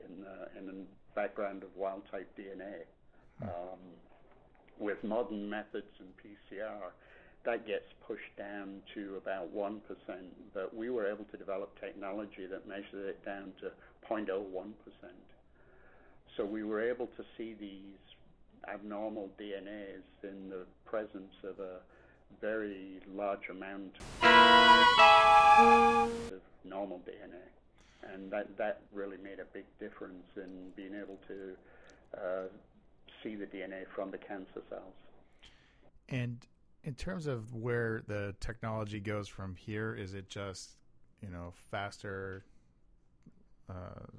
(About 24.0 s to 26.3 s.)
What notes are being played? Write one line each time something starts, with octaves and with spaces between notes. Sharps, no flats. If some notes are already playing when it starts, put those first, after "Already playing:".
A#3 E4 F4 B4 B5 C#6
A4 E5 G#5 D6
A#3